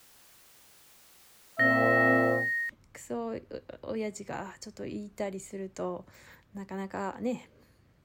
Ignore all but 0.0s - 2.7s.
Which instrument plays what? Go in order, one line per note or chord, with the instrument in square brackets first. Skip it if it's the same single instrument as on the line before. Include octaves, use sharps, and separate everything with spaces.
[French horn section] A#2 C4 [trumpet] E5 [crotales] A#6